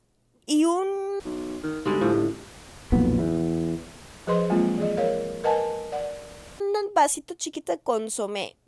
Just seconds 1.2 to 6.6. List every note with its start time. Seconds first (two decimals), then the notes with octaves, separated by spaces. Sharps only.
1.25 B1
1.63 D#3
1.85 B1 D3 G3 G#3
2.01 A2 F3
2.14 C#2
2.92 B1 F2 A#2 B3
3.19 E2
4.27 F3 G#4 B4 C5 D#5 C6
4.49 F#3 G#3 A#3 C4 F4
4.78 E3 G#4 D#5
4.97 A#4 C#5 F5
5.44 A#4 B4 D#5 F#5 G#5 A5
5.92 D5 F#5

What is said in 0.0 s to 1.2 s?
y un